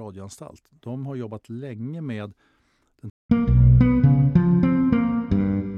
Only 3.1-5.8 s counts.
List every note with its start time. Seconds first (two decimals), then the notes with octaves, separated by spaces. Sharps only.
3.31 A#3
3.47 B1
3.81 B3
4.04 C#3
4.35 F3
4.63 C4
4.92 A#3
5.31 G2